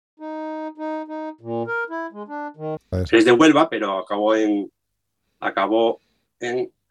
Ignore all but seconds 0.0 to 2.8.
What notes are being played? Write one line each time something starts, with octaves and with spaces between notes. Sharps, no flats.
D#4
D#4
D#4
A#2
A#4
E4
G#3
D4
D#3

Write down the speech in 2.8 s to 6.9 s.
Es de Huelva, pero acabó en, acabó en